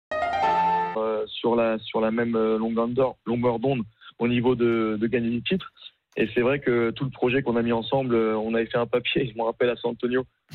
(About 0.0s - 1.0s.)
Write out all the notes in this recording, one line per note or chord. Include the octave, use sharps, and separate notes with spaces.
D#5
F5
G5
F3 A4 A5